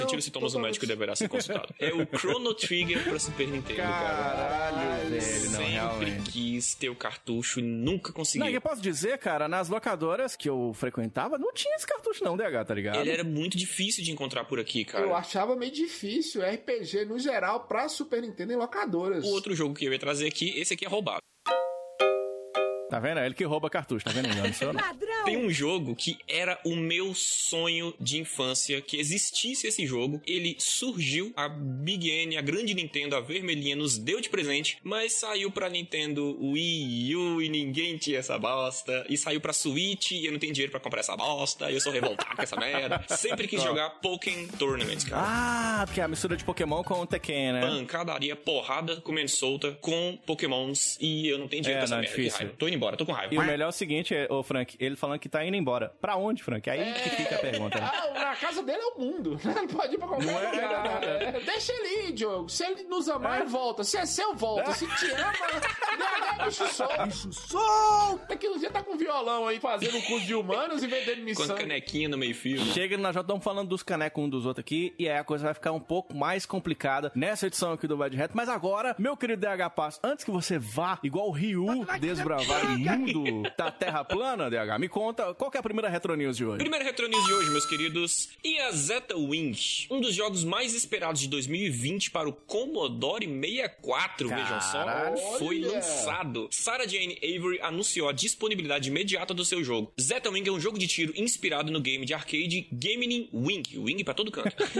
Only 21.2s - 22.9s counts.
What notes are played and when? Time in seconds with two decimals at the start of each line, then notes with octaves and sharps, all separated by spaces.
21.46 C5 F5 A#5 D#6
22.00 G4 C5 D#5 G5 D#6
22.55 G4 C5 D#5 G5 D#6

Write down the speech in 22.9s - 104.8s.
Tá vendo? É ele que rouba cartucho, tá vendo? Não, não. Tem um jogo que era o meu sonho de infância, que existisse esse jogo. Ele surgiu, a Big N, a grande Nintendo, a vermelhinha, nos deu de presente, mas saiu pra Nintendo Wii U e ninguém tinha essa bosta. E saiu pra Switch e eu não tenho dinheiro pra comprar essa bosta. E eu sou revoltado com essa merda. Sempre quis jogar Pokémon Tournament, cara. Ah, porque é a mistura de Pokémon com o Tekken, né? Pancadaria, porrada, comendo solta, com Pokémons. E eu não tenho dinheiro É, pra essa não, merda. Difícil. Tô indo embora, tô com raiva. E o melhor é o seguinte, é, ô Frank, ele falando que tá indo embora. Pra onde, Frank? Aí que fica a pergunta. né? Ah, na casa dele é o mundo. Ele pode ir pra qualquer Não é? lugar. É, Deixa ele ir, Diogo. Se ele nos amar, É. volta. Se é seu, volta. Se te ama, DH, bicho solto. Bicho solto. Daqui uns dias tá com violão aí, fazendo um curso de humanos e vendendo Com missão. a canequinha no meio fio. Chega, nós já estamos falando dos canecos um dos outros aqui, e aí a coisa vai ficar um pouco mais complicada nessa edição aqui do Vai de Reto. Mas agora, meu querido DH Passo, antes que você vá, igual o Ryu, desbravar o mundo da Terra plana, DH, me conta, qual que é a primeira Retro News de hoje? Primeiro Retro News de hoje, meus queridos. E a Zeta Wing, um dos jogos mais esperados de 2020 para o Commodore 64, vejam só, Caralho. foi lançado. Sarah Jane Avery anunciou a disponibilidade imediata do seu jogo. Zeta Wing é um jogo de tiro inspirado no game de arcade Gaming Wing. Wing pra todo canto.